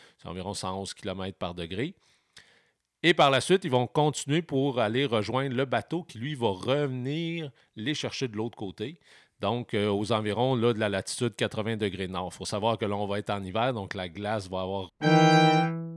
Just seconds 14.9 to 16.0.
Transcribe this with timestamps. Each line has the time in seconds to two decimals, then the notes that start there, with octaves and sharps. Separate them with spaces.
15.03 D#3 E3 G5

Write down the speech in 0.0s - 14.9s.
C'est environ 111 km par degré. Et par la suite, ils vont continuer pour aller rejoindre le bateau qui, lui, va revenir les chercher de l'autre côté. Donc, aux environs là, de la latitude 80 degrés nord. Il faut savoir que là, on va être en hiver, donc la glace va avoir